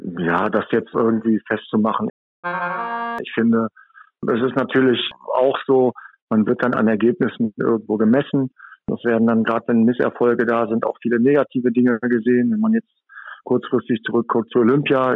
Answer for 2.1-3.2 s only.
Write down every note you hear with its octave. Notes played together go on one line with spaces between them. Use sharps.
F3
F#3
F3
F#3
A#3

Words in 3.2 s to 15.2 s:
Ich finde, es ist natürlich auch so, man wird dann an Ergebnissen irgendwo gemessen. Das werden dann gerade, wenn Misserfolge da sind, auch viele negative Dinge gesehen. Wenn man jetzt kurzfristig zurückguckt zu Olympia.